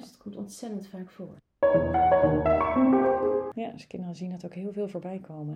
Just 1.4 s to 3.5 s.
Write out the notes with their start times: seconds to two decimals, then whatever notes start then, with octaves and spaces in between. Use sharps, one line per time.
1.63 C#5
1.74 E2
1.94 F#5
2.12 C#5
2.23 D#2
2.46 E5
2.61 C#6
2.76 C4
2.93 G4
3.04 C5
3.23 G#4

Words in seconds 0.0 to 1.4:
Dus het komt ontzettend vaak voor.